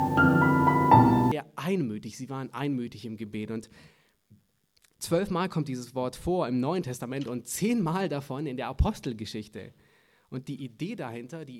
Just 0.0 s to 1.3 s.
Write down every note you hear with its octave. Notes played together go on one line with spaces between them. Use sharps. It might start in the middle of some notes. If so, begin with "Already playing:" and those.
Already playing: G1 F2 C3 G5 A5
G1 F2 C3 E3 F6
B5
B5
C2 B2 A5